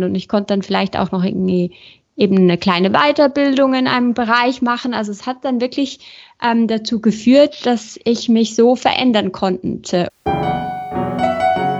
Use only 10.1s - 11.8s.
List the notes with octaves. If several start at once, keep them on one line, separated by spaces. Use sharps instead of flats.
F#1 E2 C#3 E3 G5
F#5
E2 B2 F#3
F#5
E5
F#5
C#3 F#3 F#5